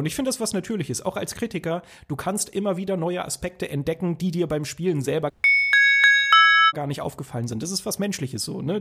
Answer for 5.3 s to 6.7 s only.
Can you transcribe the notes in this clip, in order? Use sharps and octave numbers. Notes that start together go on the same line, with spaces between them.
C#7
G#6
G#6
E6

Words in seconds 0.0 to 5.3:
Und ich finde das was Natürliches. Auch als Kritiker, du kannst immer wieder neue Aspekte entdecken, die dir beim Spielen selber